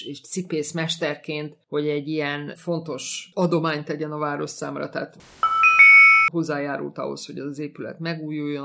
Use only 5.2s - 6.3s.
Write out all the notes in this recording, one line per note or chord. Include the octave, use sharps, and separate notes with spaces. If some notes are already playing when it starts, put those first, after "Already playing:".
E6
D#7
C#7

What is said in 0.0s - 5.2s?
és cipészmesterként, hogy egy ilyen fontos adományt tegyen a város számára, tehát